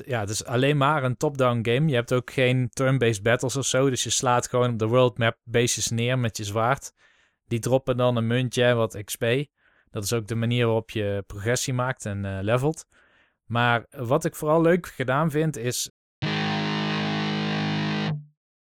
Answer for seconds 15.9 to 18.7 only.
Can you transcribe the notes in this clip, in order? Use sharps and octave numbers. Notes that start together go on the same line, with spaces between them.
D#3 G#3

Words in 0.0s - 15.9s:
ja, het is alleen maar een top-down game. Je hebt ook geen turn-based battles of zo, dus je slaat gewoon op de world map beestjes neer met je zwaard. Die droppen dan een muntje en wat XP. Dat is ook de manier waarop je progressie maakt en eh, levelt. Maar wat ik vooral leuk gedaan vind, is